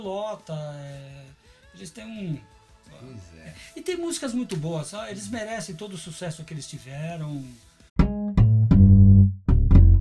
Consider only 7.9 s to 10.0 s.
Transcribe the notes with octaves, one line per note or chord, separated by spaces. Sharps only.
G#3
A2
F1 G2
D1
F1 E4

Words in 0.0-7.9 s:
lota. É... Eles têm um. Pois é. E tem músicas muito boas, sabe? eles merecem todo o sucesso que eles tiveram.